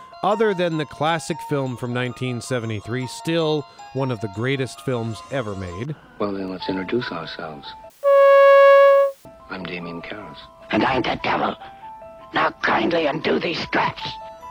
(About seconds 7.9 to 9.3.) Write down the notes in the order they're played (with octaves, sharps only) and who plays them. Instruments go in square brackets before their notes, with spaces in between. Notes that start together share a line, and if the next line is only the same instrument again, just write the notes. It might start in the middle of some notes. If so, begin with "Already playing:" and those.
[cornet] C#5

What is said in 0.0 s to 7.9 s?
other than the classic film from 1973, still one of the greatest films ever made. Well, then let's introduce ourselves.